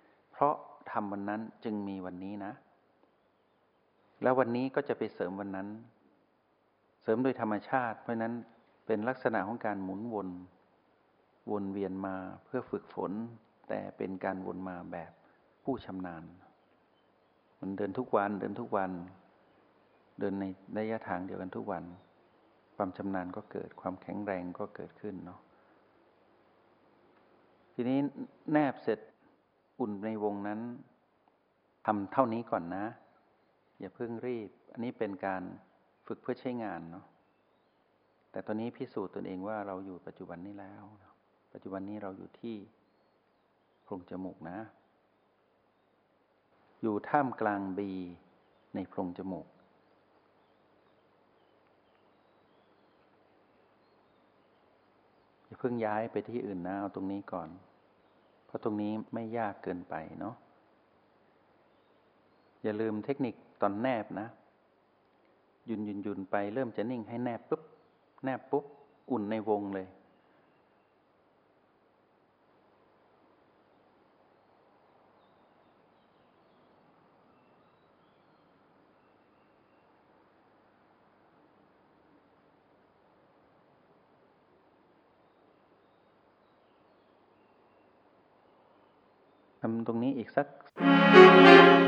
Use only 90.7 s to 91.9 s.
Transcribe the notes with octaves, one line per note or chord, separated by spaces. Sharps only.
F3 G#3 C#4
F#4 G#4
F4 G4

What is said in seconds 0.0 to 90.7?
เพราะทำวันนั้นจึงมีวันนี้นะแล้ววันนี้ก็จะไปเสริมวันนั้นเสริมโดยธรรมชาติ เพราะนั้นเป็นลักษณะของการหมุนวนวนเวียนมาเพื่อฝึกฝนแต่เป็นการวนมาแบบผู้ชำนาญมันเดินทุกวันเดินทุกวันเดินในระยะทางเดียวกันทุกวันความชำนาญก็เกิดความแข็งแรงก็เกิดขึ้นเนาะทีนี้แนบเสร็จอุ่นในวงนั้นทำเท่านี้ก่อนนะอย่าเพิ่งรีบ อันนี้เป็นการฝึกเพื่อใช้งานเนาะแต่ตอนนี้พิสูจน์ตนเองว่าเราอยู่ปัจจุบันนี้แล้วปัจจุบันนี้เราอยู่ที่โพรงจมูกนะอยู่ท่ามกลางบีในโพรงจมูกอย่าเพิ่งย้ายไปที่อื่นนะเอาตรงนี้ก่อนเพราะตรงนี้ไม่ยากเกินไปเนาะอย่าลืมเทคนิคตอนแนบนะยุนยุนยุนไปเริ่มจะนิ่งให้แนบปุ๊บแนบปุ๊บอุ่นในวงเลยำตรงนี้อีกสัก